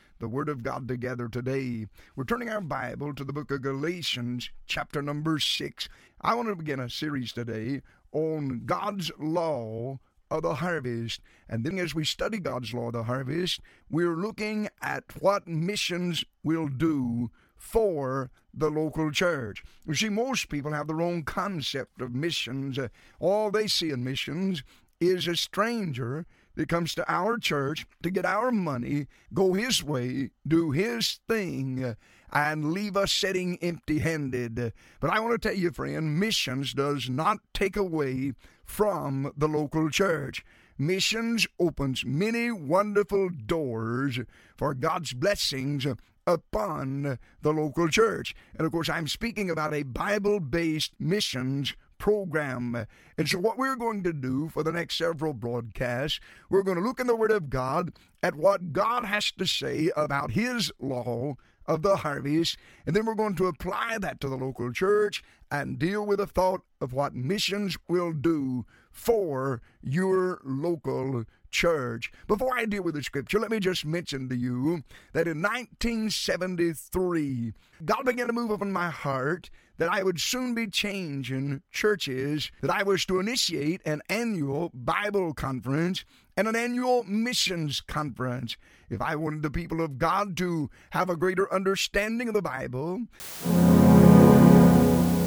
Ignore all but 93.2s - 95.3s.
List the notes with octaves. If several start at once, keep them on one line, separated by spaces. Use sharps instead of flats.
B1 F2 C#3 F3 G#3 B3